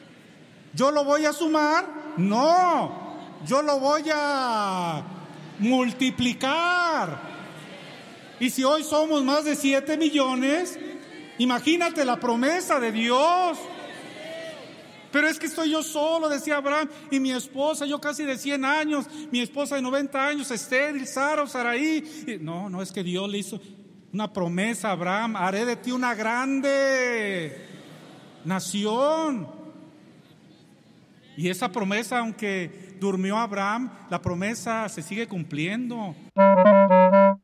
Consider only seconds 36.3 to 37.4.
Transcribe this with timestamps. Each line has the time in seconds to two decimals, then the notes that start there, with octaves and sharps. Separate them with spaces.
36.39 G3
36.56 F#3
36.65 G#3
36.72 G3
36.90 F#3
37.12 G3